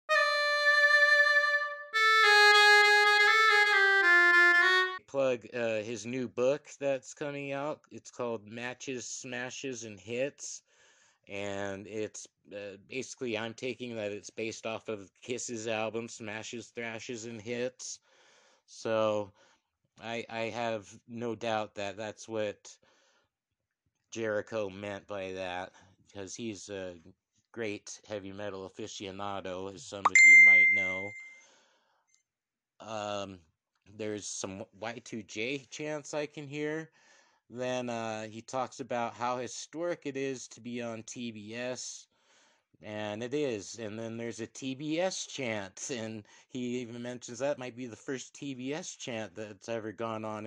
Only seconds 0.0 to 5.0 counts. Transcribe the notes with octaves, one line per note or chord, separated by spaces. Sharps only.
D#5
D5
A4
G#4
G#4
G#4
G#4
G#4
A4
G#4
G#4
G4
F4
F4
F4
F#4